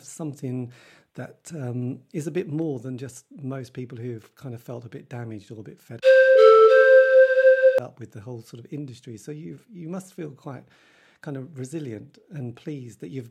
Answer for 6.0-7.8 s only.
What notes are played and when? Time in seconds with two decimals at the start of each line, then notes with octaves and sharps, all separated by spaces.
6.04 C5
6.36 A4
6.69 C5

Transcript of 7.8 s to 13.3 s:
up with the whole sort of industry. So you you must feel quite kind of resilient and pleased that you've